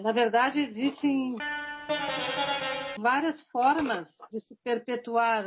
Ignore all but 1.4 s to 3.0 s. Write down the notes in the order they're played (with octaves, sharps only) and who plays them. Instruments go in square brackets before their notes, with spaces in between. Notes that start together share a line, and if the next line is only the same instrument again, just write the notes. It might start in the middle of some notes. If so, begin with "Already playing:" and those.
Already playing: [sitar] D4
D4
C#4
C4
B3
C4
C#4
C#4
C4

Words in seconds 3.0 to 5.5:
várias formas de se perpetuar